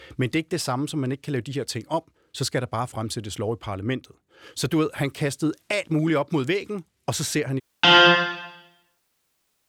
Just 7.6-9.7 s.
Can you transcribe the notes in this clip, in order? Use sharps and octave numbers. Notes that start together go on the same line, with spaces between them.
F3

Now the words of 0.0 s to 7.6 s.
Men det er ikke det samme, som man ikke kan lave de her ting om, så skal der bare fremsættes lov i parlamentet. Så du ved, han kastede alt muligt op mod væggen, og så ser han i